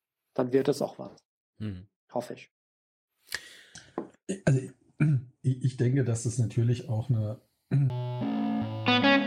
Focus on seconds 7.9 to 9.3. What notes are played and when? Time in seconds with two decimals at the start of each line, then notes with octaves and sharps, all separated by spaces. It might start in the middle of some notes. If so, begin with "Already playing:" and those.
Already playing: B2
8.21 A3 C#4
8.61 A2
8.88 B3
9.02 G#3 B3 C#4